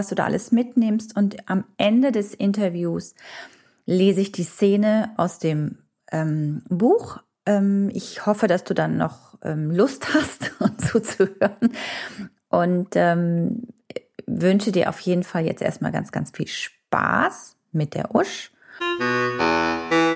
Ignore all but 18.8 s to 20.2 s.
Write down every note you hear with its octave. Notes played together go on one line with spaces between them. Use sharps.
F4
B2
E2
E3